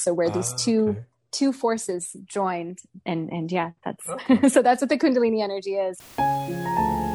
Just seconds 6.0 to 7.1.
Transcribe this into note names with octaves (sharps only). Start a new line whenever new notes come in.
C#3 G#5
F3
A#5
D2 A5